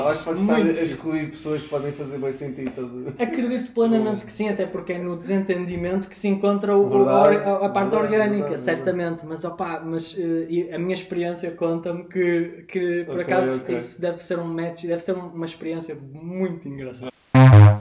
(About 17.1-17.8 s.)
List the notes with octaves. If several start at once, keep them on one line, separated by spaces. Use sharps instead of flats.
C3
G#2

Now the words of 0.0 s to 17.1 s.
Acho que pode muito estar a excluir pessoas que podem fazer bem sentido. ver? Acredito plenamente que sim, até porque é no desentendimento que se encontra o- Verdade, a, a parte verdade, orgânica, verdade, certamente. Mas, opá, mas e a minha experiência conta-me que, que por Ok, acaso, ok. isso deve ser um match, deve ser um- uma experiência muito Eu engraçada.